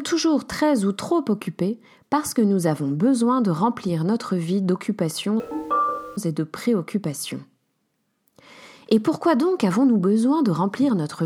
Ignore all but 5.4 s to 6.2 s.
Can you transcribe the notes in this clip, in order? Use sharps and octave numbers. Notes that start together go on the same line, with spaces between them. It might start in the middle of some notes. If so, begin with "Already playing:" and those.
Already playing: A#4
D#4
B4 D6
B4